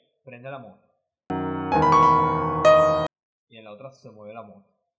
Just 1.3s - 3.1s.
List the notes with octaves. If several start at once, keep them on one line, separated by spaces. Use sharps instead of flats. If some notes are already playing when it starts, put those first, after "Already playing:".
Already playing: F#2 D#3 F#3 F#5
E1 E2 D#3 G#5
B5
C#6
B5
D#5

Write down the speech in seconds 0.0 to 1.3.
prende la moto.